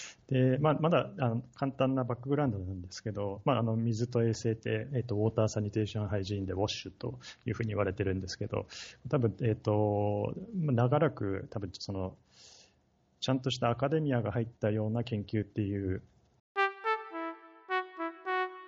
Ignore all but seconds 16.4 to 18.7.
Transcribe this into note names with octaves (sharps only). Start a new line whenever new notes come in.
G4
A4
E4
F#4
E4
F#4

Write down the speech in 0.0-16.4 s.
で、まあ、まだあの簡単なバックグラウンドなんですけど、まあ、あの水と衛生って、えっ、と、ウォーターサニテーションハイジーンでウォッシュというふうに言われてるんですけど、多分、えっ、と、長らく多分その、ちゃんとしたアカデミアが入ったような研究っていう